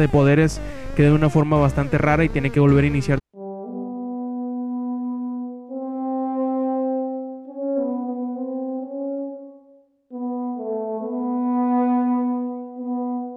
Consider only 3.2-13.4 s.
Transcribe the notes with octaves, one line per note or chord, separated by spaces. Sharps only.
G3
B3
C4
C#4
B3
B3
C4
C#4
B3
A3
B3
B3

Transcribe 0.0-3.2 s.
de poderes queda de una forma bastante rara y tiene que volver a iniciar